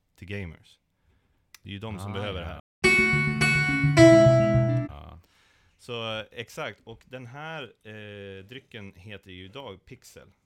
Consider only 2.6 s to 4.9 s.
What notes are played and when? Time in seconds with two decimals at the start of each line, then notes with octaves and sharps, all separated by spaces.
2.84 A3 F#4
2.99 A3
3.13 D3
3.27 A3
3.41 D3 F#4
3.55 D3
3.69 C#4
3.83 D3
3.97 B2 E4
4.12 G#3
4.26 B2
4.40 G#3
4.54 B2
4.69 D4